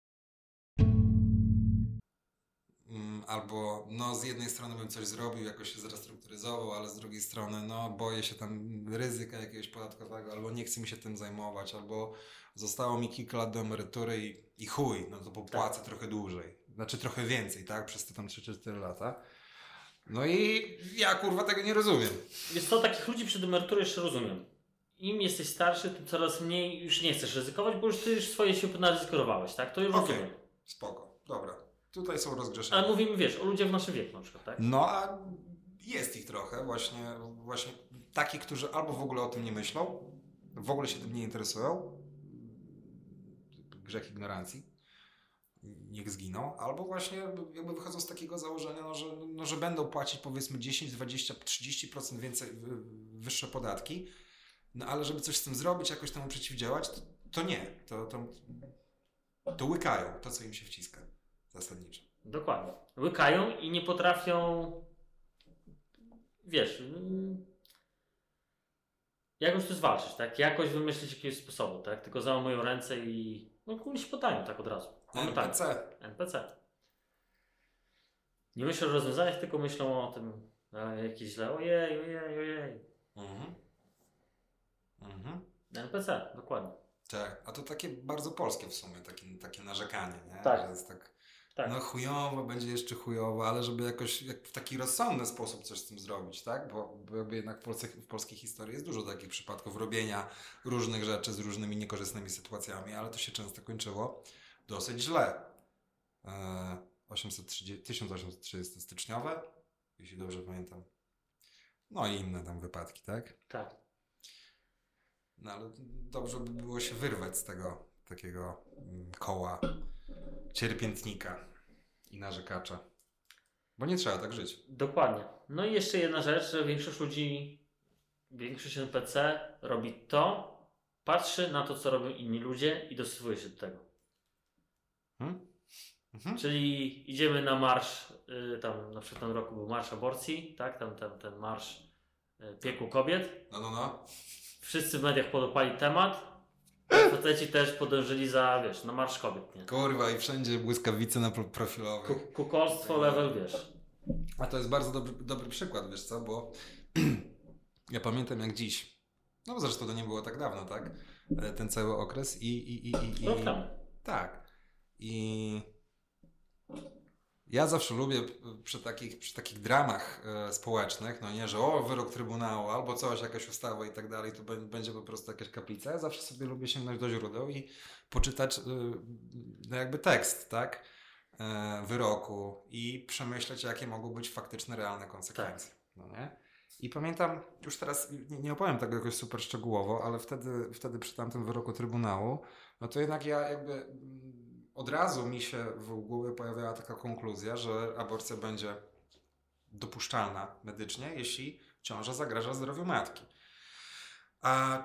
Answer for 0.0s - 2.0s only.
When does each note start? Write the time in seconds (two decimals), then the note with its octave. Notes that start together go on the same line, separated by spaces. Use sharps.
0.79 G1 F#2 A2 A3